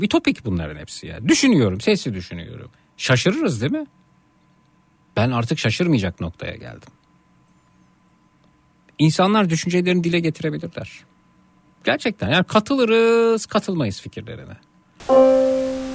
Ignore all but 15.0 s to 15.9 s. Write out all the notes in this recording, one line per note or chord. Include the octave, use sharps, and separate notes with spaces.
C4 D5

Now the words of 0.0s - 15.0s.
Ütopik bunların hepsi ya. Düşünüyorum. Sesli düşünüyorum. Şaşırırız değil mi? Ben artık şaşırmayacak noktaya geldim. İnsanlar düşüncelerini dile getirebilirler. Gerçekten yani katılırız katılmayız fikirlerine.